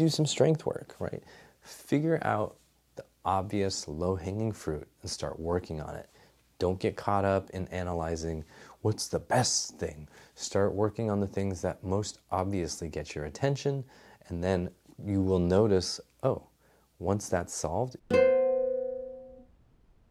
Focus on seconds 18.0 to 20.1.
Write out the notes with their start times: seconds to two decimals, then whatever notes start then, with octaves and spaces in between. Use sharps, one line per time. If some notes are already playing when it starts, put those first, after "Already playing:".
18.10 B3 C5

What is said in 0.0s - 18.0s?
do some strength work, right? Figure out the obvious low hanging fruit and start working on it. Don't get caught up in analyzing what's the best thing. Start working on the things that most obviously get your attention, and then you will notice oh, once that's solved,